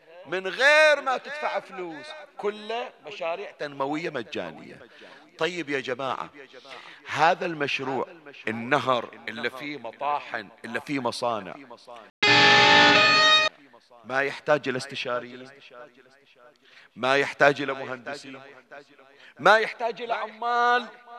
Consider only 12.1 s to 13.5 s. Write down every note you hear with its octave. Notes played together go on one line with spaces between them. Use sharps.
D4 G#4
D#5